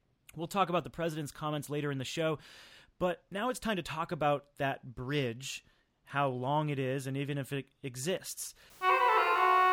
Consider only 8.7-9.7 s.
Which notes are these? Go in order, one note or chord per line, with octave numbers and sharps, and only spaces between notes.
F#4
C5
B4
A4
F4
F#4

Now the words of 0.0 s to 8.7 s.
We'll talk about the president's comments later in the show, but now it's time to talk about that bridge, how long it is, and even if it exists.